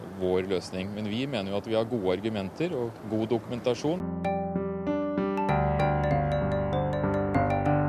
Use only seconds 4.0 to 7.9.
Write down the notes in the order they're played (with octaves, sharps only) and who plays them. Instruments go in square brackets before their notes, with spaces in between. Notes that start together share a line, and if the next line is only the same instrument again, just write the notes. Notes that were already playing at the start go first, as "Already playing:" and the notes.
Already playing: [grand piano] F2 G3
[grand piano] G3 [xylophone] D5 G5
[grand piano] G3
D4
G3
[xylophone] A5
[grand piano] D2 [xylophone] D5 G5
[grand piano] D2 [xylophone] D5 G5
[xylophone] D5
[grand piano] G1 [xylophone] F5
[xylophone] D5
[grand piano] G2
[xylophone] D5
[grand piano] D3 [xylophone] C5
[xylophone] D5
[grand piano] G2
[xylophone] D5
[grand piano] G1 [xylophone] F5
[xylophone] D5 G5
[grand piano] D3 [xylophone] D5 G5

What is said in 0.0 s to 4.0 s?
vår løsning. Men vi mener jo at vi har gode argumenter og god dokumentasjon